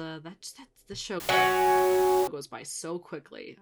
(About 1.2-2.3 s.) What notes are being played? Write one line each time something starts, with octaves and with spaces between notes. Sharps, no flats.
F#3 C#4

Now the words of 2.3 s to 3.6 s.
goes by so quickly.